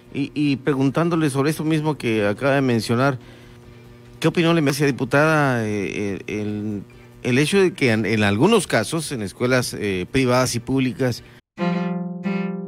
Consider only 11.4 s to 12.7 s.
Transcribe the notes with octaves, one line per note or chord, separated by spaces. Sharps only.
F3 G3
F3 G3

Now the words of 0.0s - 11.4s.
Y, preguntándole sobre eso mismo que acaba de mencionar, ¿qué opinión le merece, diputada, eh, el, el, hecho de que en, algunos casos, en escuelas eh, privadas y públicas,